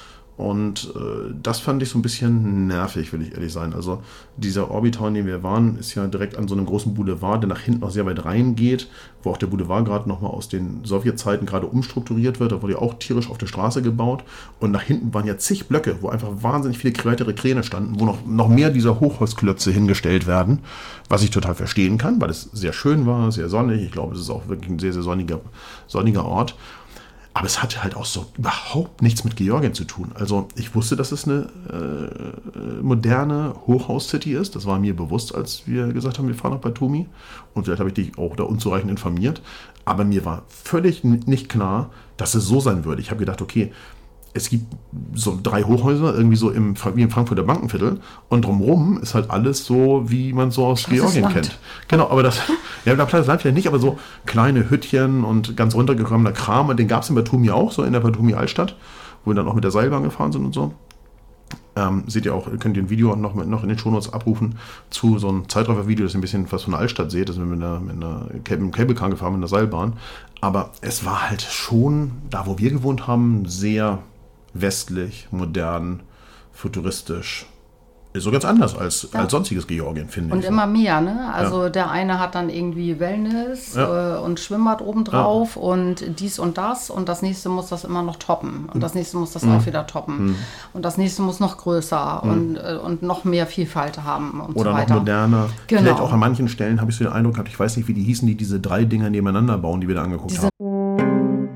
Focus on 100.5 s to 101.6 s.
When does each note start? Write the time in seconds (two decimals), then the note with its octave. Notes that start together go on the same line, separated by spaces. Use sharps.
100.61 G3
100.99 C3 G#3